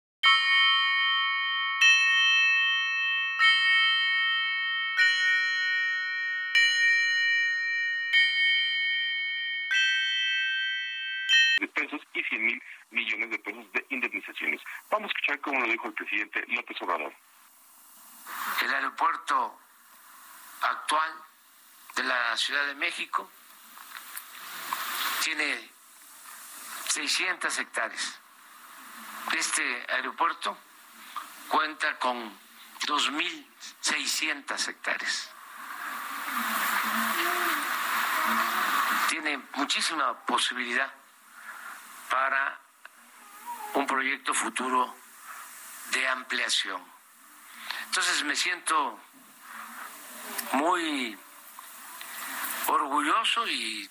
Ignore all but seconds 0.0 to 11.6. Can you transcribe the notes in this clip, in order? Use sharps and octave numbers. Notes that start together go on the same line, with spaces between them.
C#6 E6 A#6 C#7 G7
A#6 E7 G7
E6 A#6 C#7 G7
F#6 A#6 D7 F#7
A#6 D7 F#7
A#6 C#7 G7
G6 B6 E7 G7
A#6 E7 G7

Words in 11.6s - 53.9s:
de pesos y 100 mil millones de pesos de indemnizaciones. Vamos a escuchar cómo lo dijo el presidente López Obrador. el aeropuerto actual de la Ciudad de México tiene 600 hectáreas. Este aeropuerto cuenta con 2.600 hectáreas. Tiene muchísima posibilidad para un proyecto futuro de ampliación. Entonces me siento muy orgulloso y